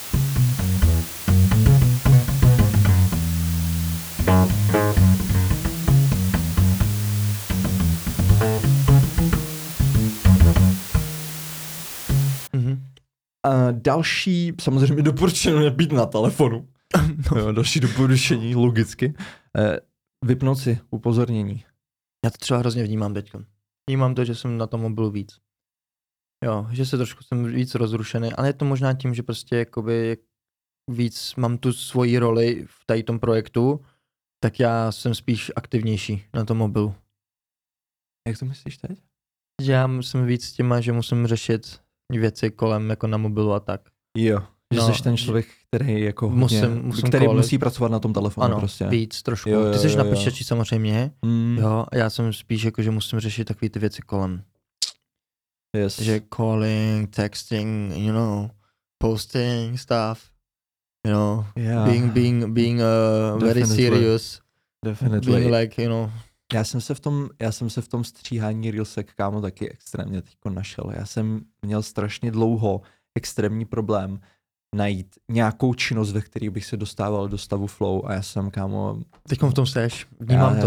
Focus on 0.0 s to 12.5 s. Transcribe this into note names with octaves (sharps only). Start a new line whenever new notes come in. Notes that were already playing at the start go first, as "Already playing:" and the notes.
C#3
B2
F#2
E2
F#2
A2
C#3
B2
C#3
B2
C#3
B2
G#2
G#2
G#2
F#2
E2
E2
F#2
G#2
F#2
G#2
F#2
F#2
G#2
F#2
D#3
E3
C#3
F#2
E2
F#2
G#2
F#2
F#2
E2
E2
F#2
G#2
A2
C#3
C#3
D#3
E3
D#3
C#3
A2
F#2
E2
F#2
D#3
C#3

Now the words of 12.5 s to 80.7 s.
Mhm. A další, samozřejmě doporučeno nebýt na telefonu. No. Jo, další doporučení, logicky. Eh, vypnout si upozornění. Já to třeba hrozně vnímám teď. Vnímám to, že jsem na tom mobilu víc. Jo, že se trošku jsem víc rozrušený, ale je to možná tím, že prostě jakoby jak víc mám tu svoji roli v tady tom projektu, tak já jsem spíš aktivnější na tom mobilu. Jak to myslíš teď? Že já jsem víc s těma, že musím řešit věci kolem jako na mobilu a tak. Jo. Že No, jsi ten člověk, který jako musím- hodně, musím který kolit. musí pracovat na tom telefonu Ano, prostě. víc trošku. Jo, jo, Ty jsi jo, na počítači samozřejmě, Mm, jo, a já jsem spíš jako, že musím řešit takové ty věci kolem. yes. že calling, texting, you know, posting stuff, you know, yeah, being being being uh, very serious, definitely. being like, you know, Já jsem se v tom, já jsem se v tom stříhání Reelsek kámo taky extrémně teďko našel. Já jsem měl strašně dlouho extrémní problém najít nějakou činnost, ve které bych se dostával do stavu flow a já jsem, kámo, teď v tom seš, vnímám já, to.